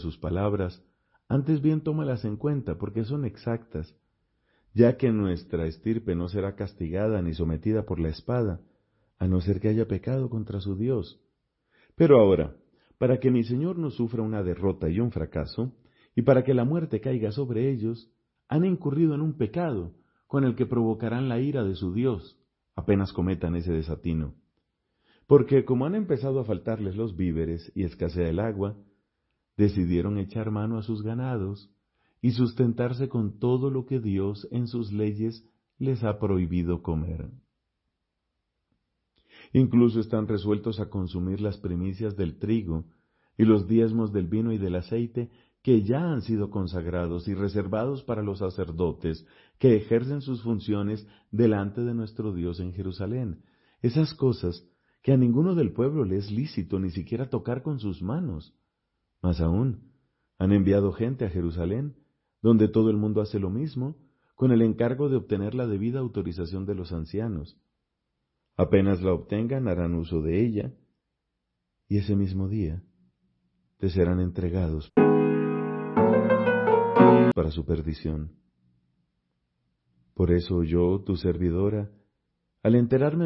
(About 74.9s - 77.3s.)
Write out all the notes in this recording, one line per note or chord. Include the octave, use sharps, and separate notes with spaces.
D#3 G#3 B3 G#4
A2 F#3 A#3 A4
C5
C5
B4
A4
A#4
B2 F#3 A#3 A#4
A4